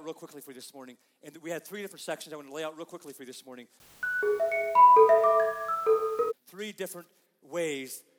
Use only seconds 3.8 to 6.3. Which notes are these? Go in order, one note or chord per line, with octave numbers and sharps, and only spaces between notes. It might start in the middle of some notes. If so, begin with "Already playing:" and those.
F#6
G#4
E5
C#7
B5
A4
E5
D6
G#6
E6
A4
A#4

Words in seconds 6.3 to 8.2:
Three different ways